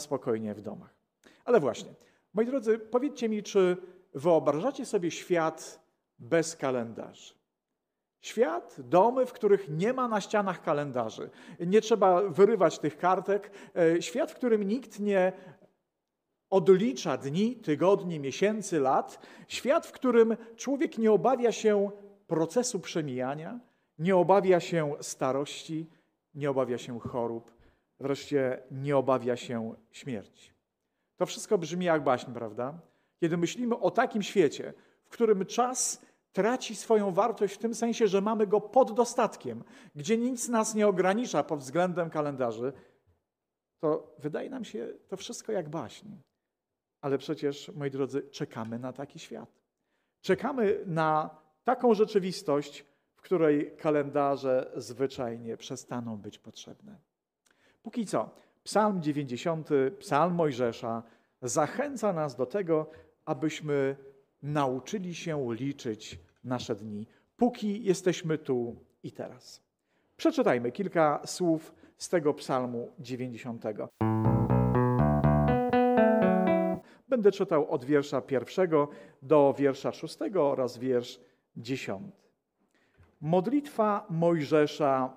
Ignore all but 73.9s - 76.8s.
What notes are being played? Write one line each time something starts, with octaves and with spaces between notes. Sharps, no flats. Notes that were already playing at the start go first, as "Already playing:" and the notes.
A2
B1
B1
B2
D2
D2
B3
B3
A3
F#3
E4